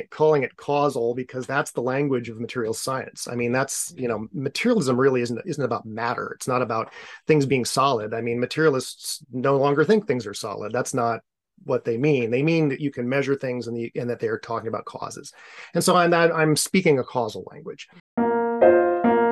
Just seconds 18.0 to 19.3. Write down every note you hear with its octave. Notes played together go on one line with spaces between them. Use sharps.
A#3
F4 C5 D#5
A#3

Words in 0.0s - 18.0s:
it calling it causal because that's the language of material science. I mean that's you know materialism really isn't isn't about matter. It's not about things being solid. I mean materialists no longer think things are solid. That's not what they mean. They mean that you can measure things and the and that they're talking about causes. And so i'm i'm speaking a causal language.